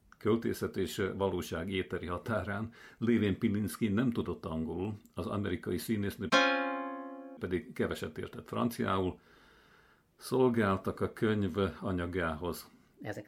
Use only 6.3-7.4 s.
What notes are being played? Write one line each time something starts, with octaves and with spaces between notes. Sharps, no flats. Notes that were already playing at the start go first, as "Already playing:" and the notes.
C4 C#4 F4 G#5